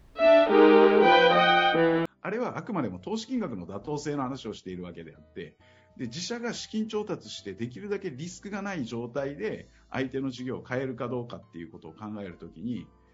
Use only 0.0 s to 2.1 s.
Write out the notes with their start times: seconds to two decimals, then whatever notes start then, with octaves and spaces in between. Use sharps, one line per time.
0.19 D4 E5
0.50 G#3 D#4 G4 A#4
1.04 F3 B4 G5
1.35 D#5 F#5 G5
1.74 E3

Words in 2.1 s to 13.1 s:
あれはあくまでも投資金額の妥当性の話をしているわけであって、で、自社が資金調達してできるだけリスクがない状態で相手の事業を変えるかどうかっていうことを考えるときに、